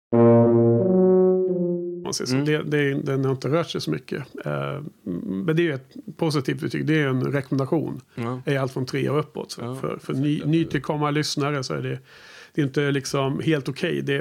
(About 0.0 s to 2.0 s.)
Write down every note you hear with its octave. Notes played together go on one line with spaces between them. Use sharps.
A#2
A#2
F#3
F3